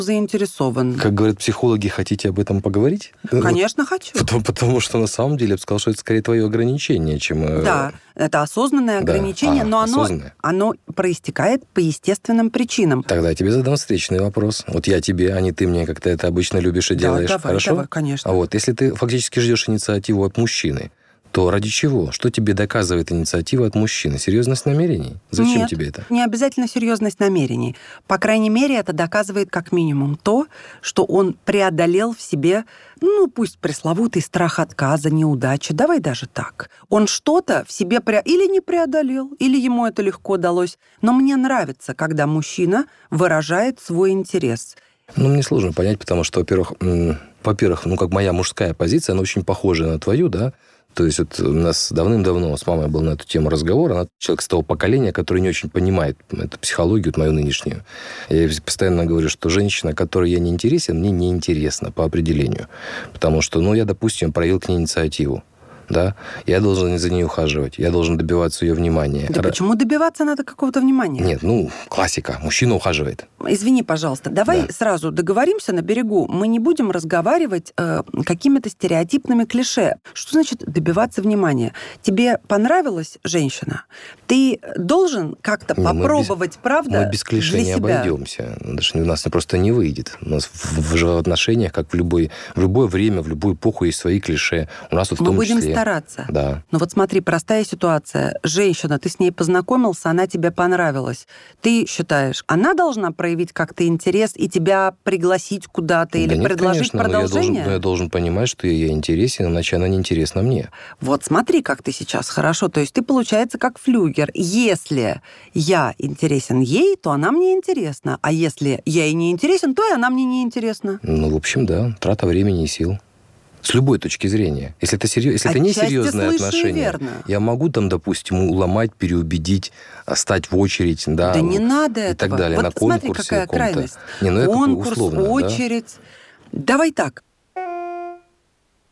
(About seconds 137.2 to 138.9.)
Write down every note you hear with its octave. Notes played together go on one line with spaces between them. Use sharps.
F#4
F4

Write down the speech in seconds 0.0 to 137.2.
заинтересован. Как говорят психологи, хотите об этом поговорить? Конечно, хочу. Потому, потому что на самом деле я бы сказал, что это скорее твое ограничение, чем... э, Да, это осознанное Да. ограничение, А, но оно, осознанное. оно проистекает по естественным причинам. Тогда я тебе задам встречный вопрос. Вот я тебе, а не ты мне, как ты это обычно любишь и делаешь. давай, Хорошо? давай, конечно. А вот если ты фактически ждешь инициативу от мужчины, то ради чего? Что тебе доказывает инициатива от мужчины? Серьезность намерений? Зачем Нет, тебе это? Не обязательно серьезность намерений. По крайней мере, это доказывает как минимум то, что он преодолел в себе, ну, пусть пресловутый страх отказа, неудачи, давай даже так. Он что-то в себе пре... или не преодолел, или ему это легко далось. Но мне нравится, когда мужчина выражает свой интерес. Ну, мне сложно понять, потому что, во-первых, во-первых, ну, как моя мужская позиция, она очень похожа на твою, да? То есть вот у нас давным-давно с мамой был на эту тему разговор. Она человек с того поколения, который не очень понимает эту психологию, вот мою нынешнюю. Я постоянно говорю, что женщина, которой я не интересен, мне не интересна по определению. Потому что, ну, я, допустим, проявил к ней инициативу. Да? Я должен за ней ухаживать, я должен добиваться ее внимания. Да Ра- почему добиваться надо какого-то внимания? Нет, ну, классика. Мужчина ухаживает. Извини, пожалуйста, давай Да. сразу договоримся на берегу. Мы не будем разговаривать э, какими-то стереотипными клише. Что значит добиваться внимания? Тебе понравилась женщина? Ты должен как-то Не, мы без- попробовать, правда, Мы без клише не себя. обойдемся. Даже у нас просто не выйдет. У нас в, в отношениях, как в, любой, в любое время, в любую эпоху есть свои клише. У нас вот в Мы том будем числе. Стараться. Да. Ну вот смотри, простая ситуация. Женщина, ты с ней познакомился, она тебе понравилась. Ты считаешь, она должна проявить как-то интерес и тебя пригласить куда-то или Да нет, предложить конечно, но я должен, продолжение? но я должен понимать, что я ей интересен, иначе она не интересна мне. Вот смотри, как ты сейчас хорошо. То есть ты, получается, как флюгер. Если я интересен ей, то она мне интересна. А если я ей не интересен, то и она мне не интересна. Ну, в общем, да, трата времени и сил. С любой точки зрения. Если это, серьез... Если это не и отношение, верно. я могу там, допустим, уломать, переубедить, а, стать в очередь, да, Да не надо и этого. так далее, Вот на смотри, конкурсе какая крайность. Не, ну, я Конкурс, условно, да. Давай так,